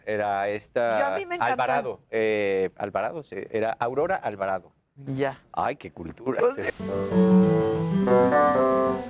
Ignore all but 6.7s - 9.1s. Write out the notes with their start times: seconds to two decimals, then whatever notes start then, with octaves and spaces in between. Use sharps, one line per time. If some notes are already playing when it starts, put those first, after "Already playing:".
6.79 A3
6.88 G2
6.95 A3
7.11 A2 F#3
7.27 F#3
7.43 E3
7.60 D3
7.75 E3
7.91 G3
8.02 C4
8.07 B2 B3
8.19 C4
8.31 D3 B3
8.43 C4
8.54 C3 B3
8.71 A3
8.87 B3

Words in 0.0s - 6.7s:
Era Yo esta a mí me encantó. Alvarado. eh, Alvarado, sí. Era Aurora Alvarado. Ya. Ay, qué cultura. Pues sí.